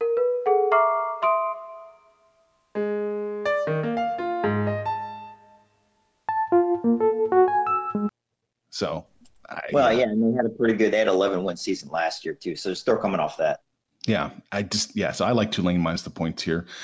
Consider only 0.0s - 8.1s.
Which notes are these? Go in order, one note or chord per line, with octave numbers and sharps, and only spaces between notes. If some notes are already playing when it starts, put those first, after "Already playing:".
A#4
B4
G#4 A4 F#5
E5 A#5 C#6 D6 F6 C7
E5 C6 D#6 D7
G#3
D5
D#3
A#3
F5
F4
G#2
D#5
A5
A5
F4
A#3
A4
F#4
G#5
E6
G#3